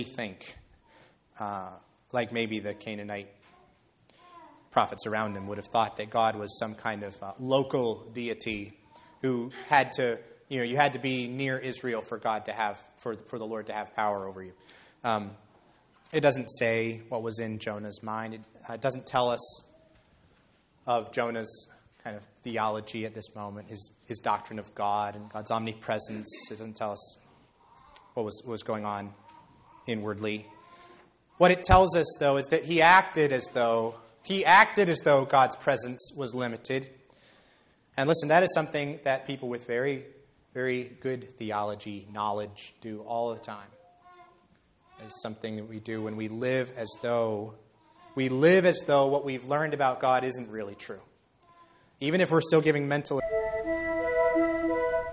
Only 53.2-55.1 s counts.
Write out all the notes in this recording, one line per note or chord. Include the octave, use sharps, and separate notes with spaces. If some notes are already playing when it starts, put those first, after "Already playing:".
Already playing: E5
A4
E4 E5
B4
E4
B4